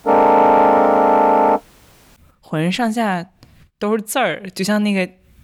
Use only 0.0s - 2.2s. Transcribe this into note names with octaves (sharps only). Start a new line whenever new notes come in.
G#3 A#3 C4 D4 A4 A#4